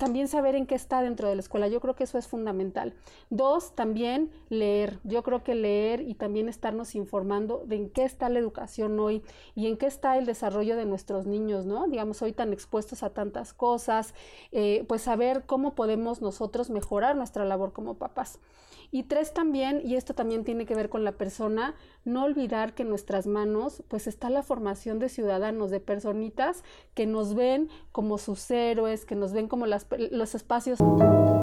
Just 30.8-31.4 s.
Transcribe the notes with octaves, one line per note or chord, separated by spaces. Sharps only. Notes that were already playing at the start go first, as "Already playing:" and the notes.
Already playing: G#2 E3 G#3
G#2 E5